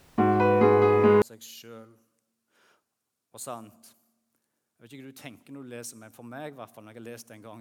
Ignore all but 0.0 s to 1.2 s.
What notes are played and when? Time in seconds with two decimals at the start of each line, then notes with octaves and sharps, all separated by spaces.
0.18 G#2 F#4
0.40 B4
0.61 G#2 G#4
0.82 G#4
1.03 G#3